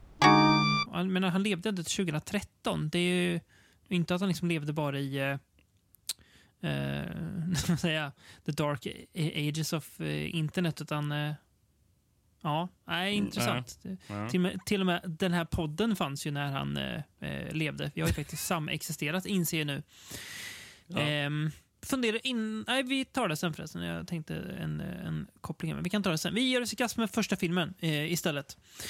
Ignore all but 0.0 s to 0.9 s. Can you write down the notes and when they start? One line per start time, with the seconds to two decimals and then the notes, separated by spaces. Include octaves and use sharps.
0.22 D3 G#3 D#4 F#4 G#4 D6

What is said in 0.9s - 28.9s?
Jag menar, han levde ändå till 2013. Det är ju inte att han liksom levde bara i eh, eh, säga, the dark ages of eh, internet, utan eh, Ja, nej, intressant. Ja. Till, till och med den här podden fanns ju när han eh, eh, levde. Vi har ju faktiskt samexisterat, inser jag nu. Ja. Ehm, fundera in... Nej, vi tar det sen förresten. Jag tänkte en, en koppling. Men vi kan ta det sen. Vi ger oss i kast med första filmen eh, istället.